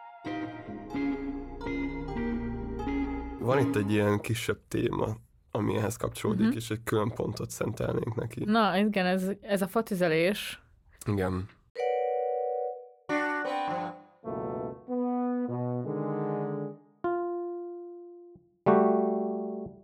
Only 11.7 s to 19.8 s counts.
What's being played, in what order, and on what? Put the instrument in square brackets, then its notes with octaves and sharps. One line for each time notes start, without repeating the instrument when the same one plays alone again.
[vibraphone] A#4 B4 C#5 D5 F#5
[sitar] D4 F#4
B3 C4 B4
G2 F3
[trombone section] C#2 F#2 B2 E3 A3 A#3
B3
B2
D3 D#3 G#3
[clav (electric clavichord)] F4
G3 A3 F#4 G4